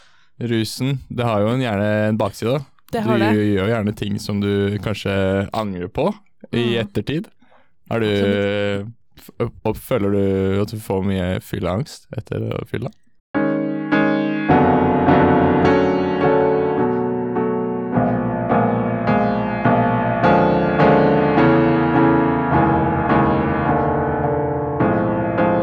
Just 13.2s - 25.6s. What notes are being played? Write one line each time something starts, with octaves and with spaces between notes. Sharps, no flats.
D#3 G#3 C#4
D#3 G#3 C#4
F#1 F2 D3 F#3 B3
F#1 F2 D3 F#3 B3
D3 F#3 A3 C#4
D3 F#3 A3 C#4
B2 F#3 A3
B2 F#3 A3
B1 A#2 F3 G#3 B3
B1 A#2 F3 G#3 B3
B1 A#2 F3 G#3
B1 A#2 F3 G#3
D#2 D3 F3 G#3 C#4
D#2 D3 F3 G#3 C#4
E2 C#3 E3 A3 C#4
E2 C#3 E3 A3 C#4
F1 D#2 C#3 E3 G#3
F1 D#2 C#3 E3 G#3
F1 D#2 D3
F1 D#2 D3
B1 A2 F3 G#3 C4
A2 F3 G#3 C4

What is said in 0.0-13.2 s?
eh, rusen, det har jo en, gjerne en bakside. Det har du det. gjør gjerne ting som du kanskje angrer på i Mm. ettertid. Er du f- Føler du at du får mye fylleangst etter fylla?